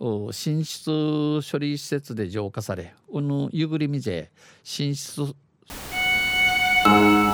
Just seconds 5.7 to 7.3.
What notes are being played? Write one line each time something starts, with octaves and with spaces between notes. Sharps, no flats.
F#5
G#2 E6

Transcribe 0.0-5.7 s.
浸出処理施設で浄化されうぬゆぐりみぜ浸出